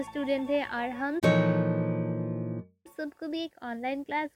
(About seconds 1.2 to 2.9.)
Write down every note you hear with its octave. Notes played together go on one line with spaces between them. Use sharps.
A#2 E3 F3 D#4 A4 C#5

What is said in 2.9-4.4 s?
सबको भी एक ऑनलाइन क्लास